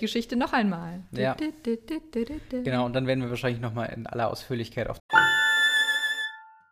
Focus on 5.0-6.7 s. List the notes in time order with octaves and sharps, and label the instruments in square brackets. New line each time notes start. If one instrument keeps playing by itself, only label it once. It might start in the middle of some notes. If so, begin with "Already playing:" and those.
[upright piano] A5 F6 F#6 [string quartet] A6